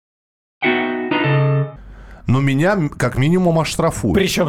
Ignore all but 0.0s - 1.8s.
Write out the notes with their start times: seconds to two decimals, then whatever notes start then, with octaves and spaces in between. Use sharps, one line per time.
0.62 B3 D#4 F#4 E5 F#5 G5
1.11 D4 D#4 F4 B4 D#5 A#5
1.24 C#3 A4 D#5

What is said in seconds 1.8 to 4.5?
но меня как минимум оштрафуют. Причем